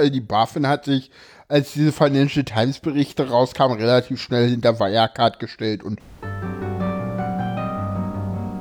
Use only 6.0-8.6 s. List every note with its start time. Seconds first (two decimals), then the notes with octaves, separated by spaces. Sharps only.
6.22 G2 A4
6.42 F#3 C4 G4
6.61 G2 F#4
6.80 F#3 C4 D5
6.99 A#2
7.18 G3 C4 F#5
7.38 A#2 G5
7.56 G3 C4 D#5
7.77 G2
7.95 F#3 A#3
8.14 G2
8.33 F#3 A#3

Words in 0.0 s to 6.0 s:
Also die BaFin hat sich, als diese Financial Times Berichte rauskamen, relativ schnell hinter Wirecard gestellt und,